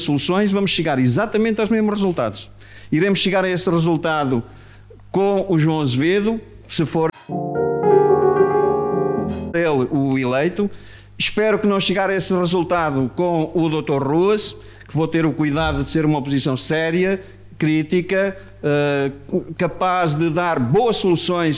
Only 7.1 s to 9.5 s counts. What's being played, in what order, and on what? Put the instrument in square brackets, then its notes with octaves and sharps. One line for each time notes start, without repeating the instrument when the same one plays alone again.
[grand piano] D3 F3
D#2 A#4
D3 F3 G#4
G4
D#2 F#4
F#4
D3 F3 G4
G#4
D#2
D3 F3
E1